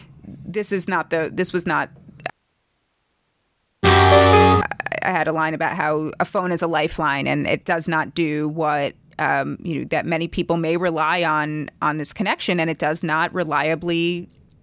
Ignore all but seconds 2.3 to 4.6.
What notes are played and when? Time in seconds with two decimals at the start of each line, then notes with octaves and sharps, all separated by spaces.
3.84 F#2 G4
4.12 D5
4.33 G#4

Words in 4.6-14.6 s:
I had a line about how a phone is a lifeline and it does not do what um, you know that many people may rely on on this connection, and it does not reliably